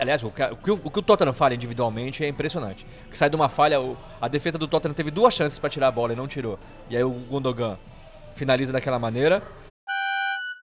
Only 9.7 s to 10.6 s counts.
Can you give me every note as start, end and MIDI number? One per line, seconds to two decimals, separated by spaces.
9.89 10.35 79
9.89 10.52 90